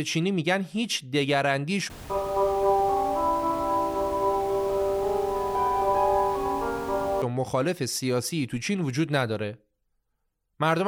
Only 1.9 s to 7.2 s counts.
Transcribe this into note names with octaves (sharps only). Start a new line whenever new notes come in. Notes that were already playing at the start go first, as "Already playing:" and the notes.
G3 D#6
G3
G3
C#4
E4
E4
E4
G3 C#6
G3 C#6
G3 C#6
D#6
B3 E6
G#3
D#6
B3
B3 G5
G3
G#5
B3
C#4
A#3
G3